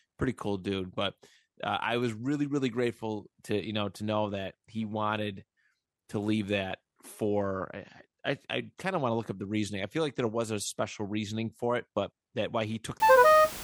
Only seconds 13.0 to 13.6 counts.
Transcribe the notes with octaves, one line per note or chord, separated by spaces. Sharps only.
A5
C5
B4
D#5